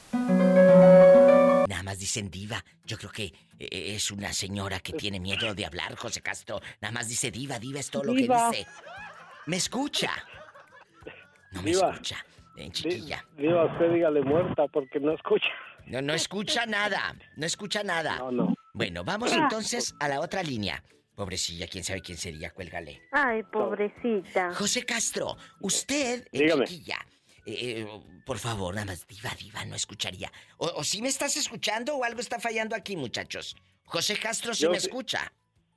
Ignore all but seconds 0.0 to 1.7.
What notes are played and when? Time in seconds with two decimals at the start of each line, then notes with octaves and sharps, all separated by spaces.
0.13 B3
0.28 F#3
0.39 C5
0.56 C#5
0.68 F3
0.82 F#5
1.01 C#6
1.14 B3
1.28 D5
1.49 C#6